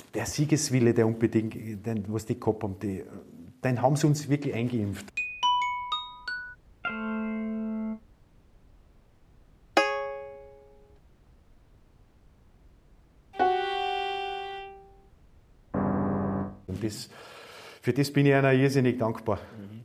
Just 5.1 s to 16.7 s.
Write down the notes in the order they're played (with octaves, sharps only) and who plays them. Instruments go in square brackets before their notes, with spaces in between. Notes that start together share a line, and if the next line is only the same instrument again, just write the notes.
[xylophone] D#7
B5
C#7
D#6
F#6
[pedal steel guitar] A3 C5 F5
[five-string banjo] G#4 C#5
[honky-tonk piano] F#4 [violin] G4
[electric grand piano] G1 E2 G2 C#3 G3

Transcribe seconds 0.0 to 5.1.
der Siegeswille, der unbedingt, den, was die gehabt haben, die, den haben sie uns wirklich eingeimpft.